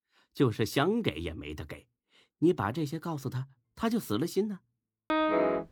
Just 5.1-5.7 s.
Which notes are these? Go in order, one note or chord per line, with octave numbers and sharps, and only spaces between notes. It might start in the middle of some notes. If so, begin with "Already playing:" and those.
Already playing: D#4
F#2 E3 G#3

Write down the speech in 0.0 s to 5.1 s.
就是想给也没得给。你把这些告诉他，他就死了心呢。